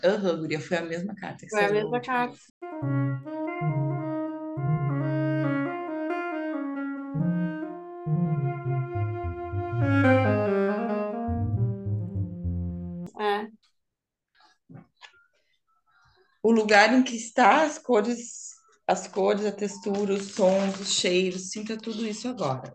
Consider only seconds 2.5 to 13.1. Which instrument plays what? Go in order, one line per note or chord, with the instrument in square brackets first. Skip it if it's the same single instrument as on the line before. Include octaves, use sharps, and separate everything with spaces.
[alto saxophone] F4
D#4
[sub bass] C3 [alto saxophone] C#4
[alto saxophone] D#4
F4
[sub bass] D#3
[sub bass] C#3 [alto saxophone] D#4
[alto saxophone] F4
D#4
D#4
[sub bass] C#3 [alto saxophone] F4
[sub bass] D#3
C#3
[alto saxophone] C#4
D#4
C#4
F4
D#4
F4
D#4
C#4
C#4
C#4
[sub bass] D#3
[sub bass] F3 [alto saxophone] D#4
[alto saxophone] F4
[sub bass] D#3
F3
D#3
C#3
C3
G#2
F2
G2
A#2
[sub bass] G#2 [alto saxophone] C#4
[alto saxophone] C4
G#3
G3
G#3
A#3
G#3
A#3
[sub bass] F2
G2
G#2
[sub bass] A#2 [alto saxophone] G3
[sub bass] G#2
[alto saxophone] F3
G3
[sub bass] G2 [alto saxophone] F3
[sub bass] F2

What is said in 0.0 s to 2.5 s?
Aham, guria, foi a mesma carta que Foi a mesma carta.